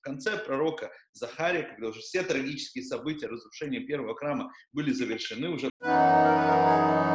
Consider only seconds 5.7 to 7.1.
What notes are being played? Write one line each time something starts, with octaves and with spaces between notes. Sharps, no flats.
F#2 E3 B3 D#4 B4
A#4
B4
A#4
G#4